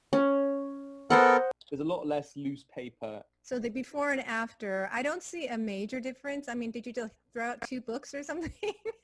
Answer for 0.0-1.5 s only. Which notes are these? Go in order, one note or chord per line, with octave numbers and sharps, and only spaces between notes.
C#4
B3 A4 A#4 C5 D#5 F#5